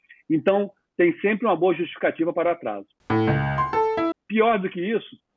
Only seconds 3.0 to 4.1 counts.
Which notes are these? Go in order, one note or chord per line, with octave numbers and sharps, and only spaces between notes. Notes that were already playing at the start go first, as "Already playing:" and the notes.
A2
C#2
C6
A4
E4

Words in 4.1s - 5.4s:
Pior do que isso,